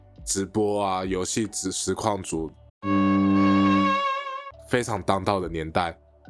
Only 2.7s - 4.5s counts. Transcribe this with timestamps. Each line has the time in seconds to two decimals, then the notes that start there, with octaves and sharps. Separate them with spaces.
2.84 G2 C#5
3.34 C#5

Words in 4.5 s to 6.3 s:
非常当道的年代，